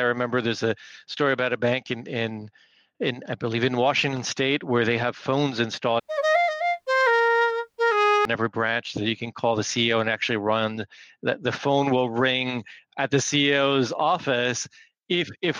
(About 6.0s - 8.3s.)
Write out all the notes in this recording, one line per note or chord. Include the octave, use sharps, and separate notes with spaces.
D#5
C#5
D#5
F5
D#5
F5
C5
A#4
A#4
G#4